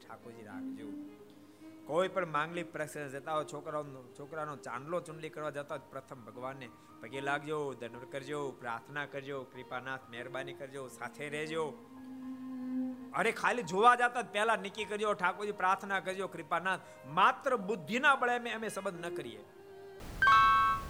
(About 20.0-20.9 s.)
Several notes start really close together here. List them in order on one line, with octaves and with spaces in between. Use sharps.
G6 C#6 E6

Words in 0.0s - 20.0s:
ઠાકોરજી રાખજો. કોઈ પણ માંગલિક પ્રસંગ જતા હોય છોકરાનો છોકરાનો ચાંદલો ચુંડલી કરવા જતા હોય પ્રથમ ભગવાનને પગે લાગજો દંડ કરજો, પ્રાર્થના કરજો, કૃપાનાથ મહેરબાની કરજો, સાથે રહેજો. અરે ખાલી જોવા જતા પહેલા નક્કી કરજો, ઠાકોરજી પ્રાર્થના કરજો, કૃપાનાથ, માત્ર બુદ્ધિના બળે અમે સંબંધ ન કરીએ.